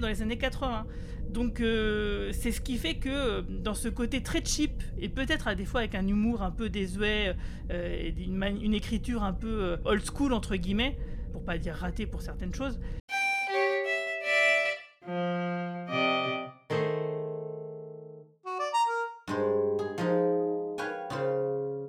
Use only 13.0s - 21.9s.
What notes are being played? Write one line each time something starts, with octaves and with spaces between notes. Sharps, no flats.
G5
G4 C#5
E5
D5 E5
F3
C3 D5 D#5
D#3 A3 G#4 C5
F#4
D5
A#5
A#4
G2 G#3 C5
G#4
F3 G#3 D#4
B4 C#5 F5 G5 G#5
C#3 F4 C5